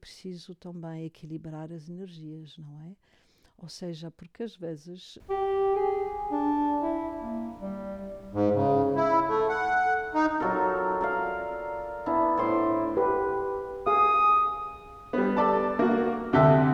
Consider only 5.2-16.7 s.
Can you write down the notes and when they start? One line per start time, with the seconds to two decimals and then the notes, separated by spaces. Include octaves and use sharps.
5.29 G4
5.76 G#4
6.31 D4
6.82 E4
7.20 A#3
7.60 G3
8.34 G#2
8.54 C#3
8.96 E4
9.29 A3
9.49 F#5
10.15 D#4
10.40 F#3 F4 A4 A#4
11.01 A#4 D5 F5
12.06 B3 D4 E4
12.37 A2 C5 C6 D6
12.97 G4 B4
13.87 G#4 F5 D#6
15.13 G3 B3
15.37 A4 D5 A5
15.79 A#3 F#4
16.33 D2 C3 G4 A4 E5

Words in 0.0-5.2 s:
preciso também equilibrar as energias, não é? Ou seja, porque às vezes